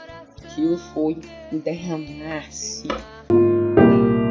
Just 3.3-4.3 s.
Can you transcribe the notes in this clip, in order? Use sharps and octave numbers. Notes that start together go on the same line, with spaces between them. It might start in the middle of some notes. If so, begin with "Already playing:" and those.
Already playing: G#2 A#3 F4
C2 A#2 G3 A#3 G4